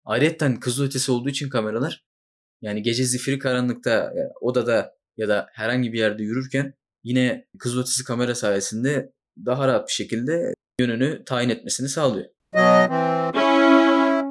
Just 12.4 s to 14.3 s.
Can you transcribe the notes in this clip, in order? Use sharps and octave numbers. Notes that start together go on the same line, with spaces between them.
B2 F#3 D#5
E3 C4
C#4 E4